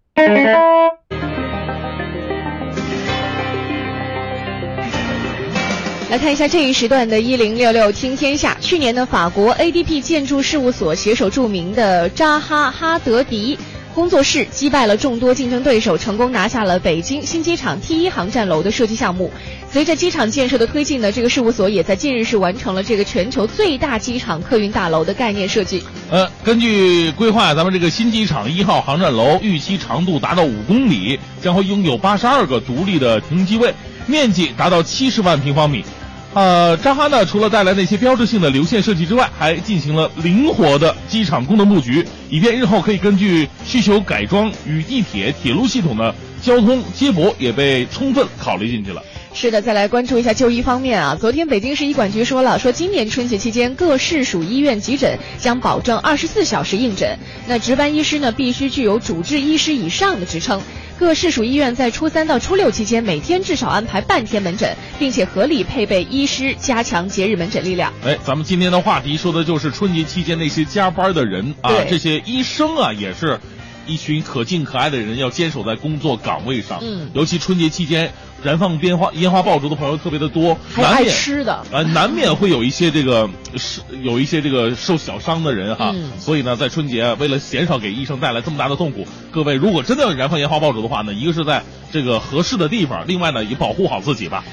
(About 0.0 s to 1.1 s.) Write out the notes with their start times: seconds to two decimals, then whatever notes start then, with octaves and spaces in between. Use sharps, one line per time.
0.18 D#4
0.26 G#3
0.35 C#4
0.44 A3
0.53 E4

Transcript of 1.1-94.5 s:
来看一下这一时段的“一零六六听天下”。去年呢，法国 ADP 建筑事务所携手著名的扎哈哈德迪 工作室，击败了众多竞争对手，成功拿下了北京新机场 T 一航站楼的设计项目。随着机场建设的推进呢，这个事务所也在近日是完成了这个全球最大机场客运大楼的概念设计。呃，根据规划，咱们这个新机场一号航站楼预期长度达到五公里，将会拥有八十二个独立的停机位，面积达到七十万平方米。呃，扎哈呢，除了带来那些标志性的流线设计之外，还进行了灵活的机场功能布局，以便日后可以根据需求改装与地铁、铁路系统的交通接驳，也被充分考虑进去了。是的，再来关注一下就医方面啊。昨天北京市医管局说了，说今年春节期间各市属医院急诊将保证二十四小时应诊，那值班医师呢必须具有主治医师以上的职称。各市属医院在初三到初六期间，每天至少安排半天门诊，并且合理配备医师，加强节日门诊力量。哎，咱们今天的话题说的就是春节期间那些加班的人啊，这些医生啊，也是一群可敬可爱的人，要坚守在工作岗位上。嗯，尤其春节期间。燃放烟花、烟花爆竹的朋友特别的多，还爱吃的啊，难免会有一些这个是有一些这个受小伤的人哈。所以呢，在春节为了减少给医生带来这么大的痛苦，各位如果真的要燃放烟花爆竹的话呢，一个是在这个合适的地方，另外呢也保护好自己吧。